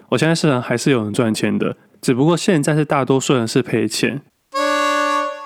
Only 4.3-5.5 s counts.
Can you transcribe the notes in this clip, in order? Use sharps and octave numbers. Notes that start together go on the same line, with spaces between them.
D4 C#5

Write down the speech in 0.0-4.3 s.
我相信市场还是有人赚钱的，只不过现在是大多数人是赔钱。